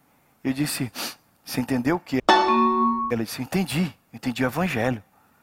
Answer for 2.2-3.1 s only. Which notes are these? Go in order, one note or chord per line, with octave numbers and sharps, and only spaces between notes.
F#4 A5
A#3 C#6